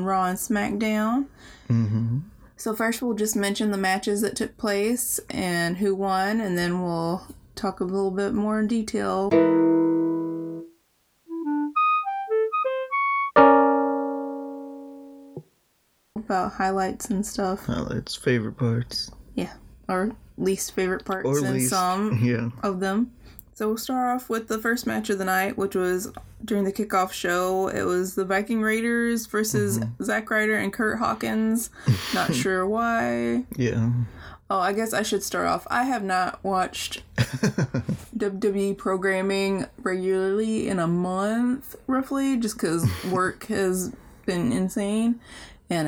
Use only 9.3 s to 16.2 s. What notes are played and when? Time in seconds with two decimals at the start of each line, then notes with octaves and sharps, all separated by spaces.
9.31 E3 G#3 E4 A#4 B4
11.29 E4
11.44 D4
11.76 D#6
12.06 G5
12.30 A4
12.53 D#6
12.65 C5
12.92 C#6
13.36 C#4 A#4 D5